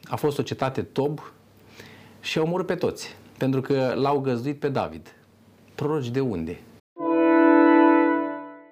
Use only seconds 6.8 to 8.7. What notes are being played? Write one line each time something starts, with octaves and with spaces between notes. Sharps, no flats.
D3 D4 E4 A4 B4